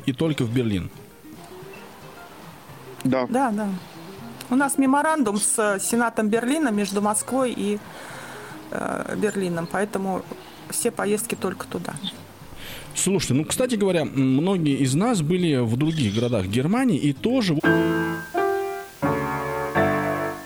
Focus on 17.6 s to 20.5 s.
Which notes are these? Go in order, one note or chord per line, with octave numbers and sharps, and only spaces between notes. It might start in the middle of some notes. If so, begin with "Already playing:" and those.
F2 E3 A3 G6
F4 G4
D2 C#3
G1 D3 E5 A6